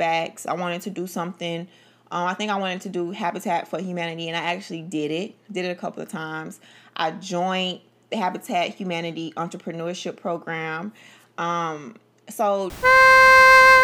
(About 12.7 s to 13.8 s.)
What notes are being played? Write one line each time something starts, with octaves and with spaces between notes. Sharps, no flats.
C5